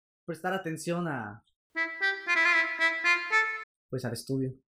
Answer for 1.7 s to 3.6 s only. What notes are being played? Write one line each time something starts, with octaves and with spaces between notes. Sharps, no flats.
E4
G4
F4
E4
F4
E4
E4
F4
A4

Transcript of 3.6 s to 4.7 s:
pues, al estudio.